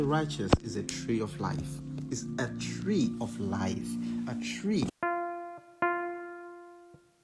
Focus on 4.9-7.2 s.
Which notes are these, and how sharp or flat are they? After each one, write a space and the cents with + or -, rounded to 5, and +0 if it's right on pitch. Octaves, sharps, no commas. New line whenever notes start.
F4 -15
F4 -5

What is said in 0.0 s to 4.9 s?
righteous is a tree of life. Is a tree of life. A tree